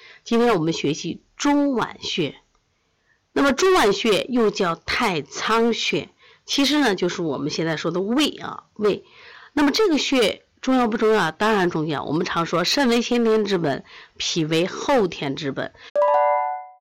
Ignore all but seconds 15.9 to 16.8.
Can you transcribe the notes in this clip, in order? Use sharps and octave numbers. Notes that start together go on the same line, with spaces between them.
D5
B5
A5
F#5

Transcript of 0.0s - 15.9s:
今天我们学习中脘穴。那么中脘穴又叫太仓穴，其实呢就是我们现在说的胃啊胃。那么这个穴重要不重要？当然重要。我们常说肾为先天之本，脾为后天之本。